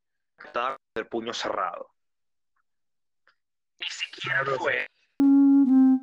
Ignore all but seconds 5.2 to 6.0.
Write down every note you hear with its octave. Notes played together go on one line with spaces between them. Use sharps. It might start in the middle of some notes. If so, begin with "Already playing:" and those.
Already playing: C#4
B3
C4